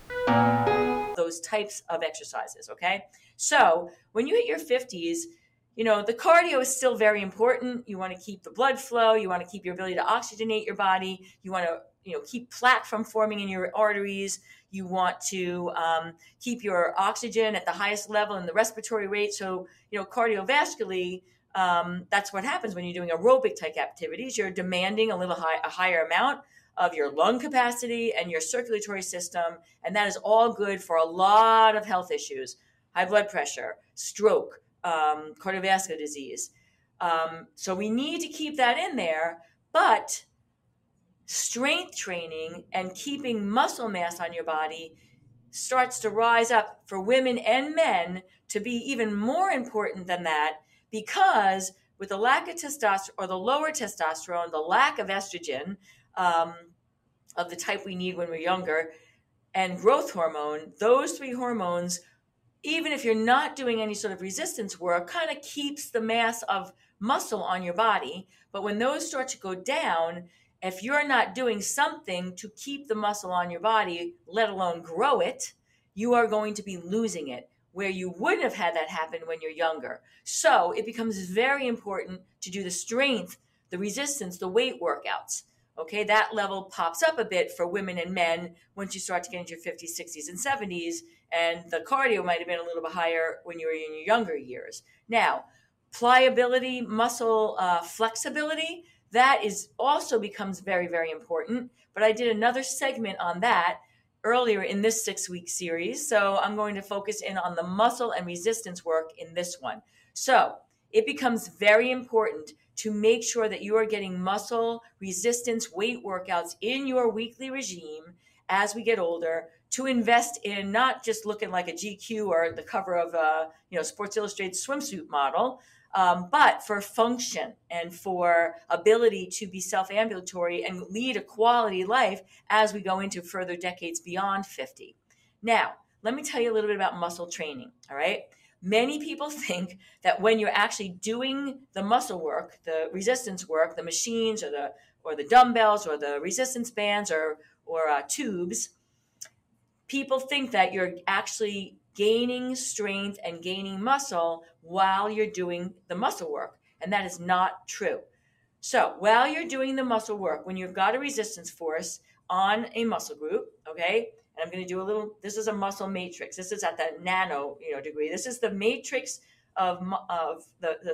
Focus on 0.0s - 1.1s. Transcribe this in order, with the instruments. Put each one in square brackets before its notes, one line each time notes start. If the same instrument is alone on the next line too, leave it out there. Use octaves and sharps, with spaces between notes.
[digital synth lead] B4
[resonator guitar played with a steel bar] A#2 [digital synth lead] B3
[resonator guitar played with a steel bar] G#4